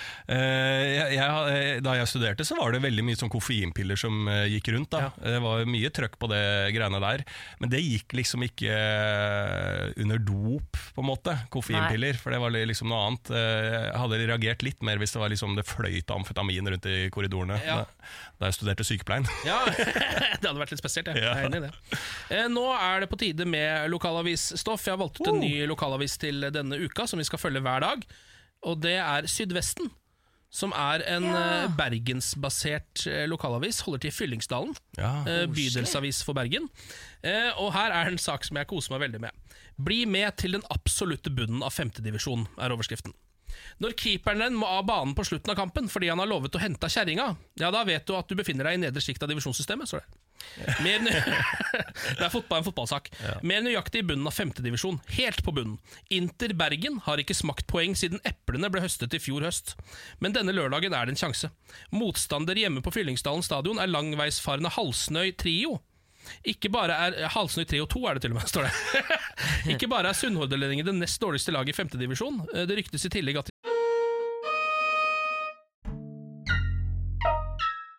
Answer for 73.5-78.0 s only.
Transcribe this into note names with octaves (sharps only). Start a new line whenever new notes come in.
A#4
D#5
D3 A3
F1 D#4 F6 A#6 B6
D#5 A#5
E6 G#6 A#6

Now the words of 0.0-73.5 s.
Eh, jeg, jeg, da jeg studerte, så var det veldig mye sånn koffeinpiller som uh, gikk rundt. da Det var mye trøkk på det greiene der. Men det gikk liksom ikke uh, under dop, på en måte. Koffeinpiller, for det var liksom noe annet. Eh, jeg hadde reagert litt mer hvis det var liksom det fløyt amfetamin rundt i korridorene Ja. da, da jeg studerte sykepleien. Ja, det hadde vært litt spesielt. Jeg, jeg er enig i det. Eh, Nå er det på tide med lokalavisstoff. Jeg har valgt ut en ny lokalavis til denne uka, som vi skal følge hver dag. Og det er Sydvesten. Som er en ja. bergensbasert eh, lokalavis. Holder til i Fyllingsdalen. Ja. oh, Bydelsavis for Bergen. Eh, Og her er en sak som jeg koser meg veldig med. Bli med til den absolutte bunnen av femtedivisjon, er overskriften. Når keeperen må av banen på slutten av kampen fordi han har lovet å hente av kjerringa, ja, da vet du at du befinner deg i nedre sjikt av divisjonssystemet. står det. Mer det er fotball, en fotballsak. Mer nøyaktig i bunnen av femtedivisjon. Helt på bunnen. Inter Bergen har ikke smakt poeng siden eplene ble høstet i fjor høst. Men denne lørdagen er det en sjanse. Motstander hjemme på Fyllingsdalen stadion er langveisfarende Halsnøy Trio. Ikke bare er Halsnøy 3 og 2 er det til og med, står det. Ikke bare er Sunnhordlendingen det nest dårligste laget i femtedivisjon, det ryktes i tillegg at